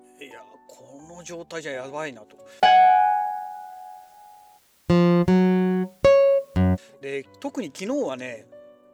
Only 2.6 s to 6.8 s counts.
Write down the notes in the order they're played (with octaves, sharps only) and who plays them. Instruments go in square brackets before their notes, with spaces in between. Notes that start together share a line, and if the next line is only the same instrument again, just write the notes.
[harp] F#5 G#5
[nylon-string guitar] F3
F#3
C#5
F#2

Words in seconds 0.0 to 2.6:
いや、この状態じゃやばいなと。